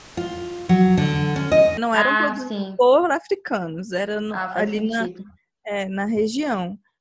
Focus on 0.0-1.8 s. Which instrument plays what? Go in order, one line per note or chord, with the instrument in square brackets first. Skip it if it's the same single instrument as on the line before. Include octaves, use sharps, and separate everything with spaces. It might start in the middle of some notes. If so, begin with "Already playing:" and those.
[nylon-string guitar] F4
F#3
D3
C#4
D#5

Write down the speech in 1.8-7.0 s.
Não eram Ah, produzidos sim. por africanos, era no- Ah, ali na, é, na região.